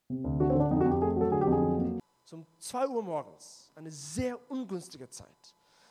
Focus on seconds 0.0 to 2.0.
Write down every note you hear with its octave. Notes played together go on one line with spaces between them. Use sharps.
C3
D2
D3 F#4
C4
D3 D4
F2 D#4
F#4
F2 G4
A3 G#4
F#3 A4
D3 G#4
G4
F2
G#4
F#3
A#3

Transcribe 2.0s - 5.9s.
um 2 Uhr morgens, eine sehr ungünstige Zeit,